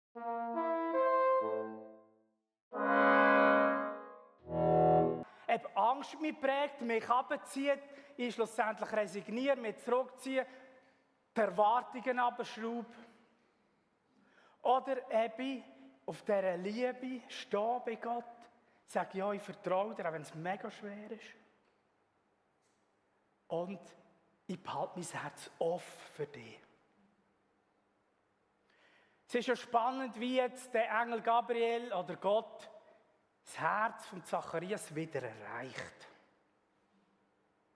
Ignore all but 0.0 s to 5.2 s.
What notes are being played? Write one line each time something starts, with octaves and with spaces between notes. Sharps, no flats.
A#3
E4
C5
A2
G#3 A#3 C#4 B4 D#5 C6
E2 B2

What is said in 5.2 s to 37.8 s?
Ob Angst mich prägt, mich abzieht, ich schlussendlich resigniere, mich zurückziehe, die Erwartungen abschraube. Oder eben auf dieser Liebe stehe bei Gott, sage, ja, ich vertraue dir, auch wenn es mega schwer ist. Und ich behalte mein Herz offen für dich. Es ist ja spannend, wie jetzt der Engel Gabriel oder Gott das Herz von Zacharias wieder erreicht.